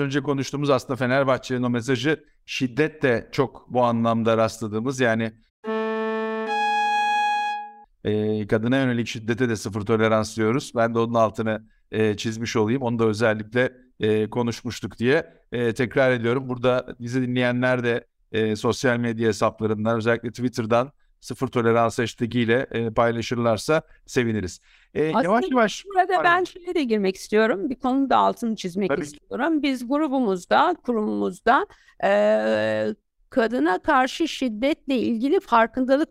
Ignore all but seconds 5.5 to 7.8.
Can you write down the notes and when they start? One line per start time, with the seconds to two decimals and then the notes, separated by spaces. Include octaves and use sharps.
5.66 A3
6.48 G#5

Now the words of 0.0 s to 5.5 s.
önce konuştuğumuz aslında Fenerbahçe'nin o mesajı şiddet de çok bu anlamda rastladığımız yani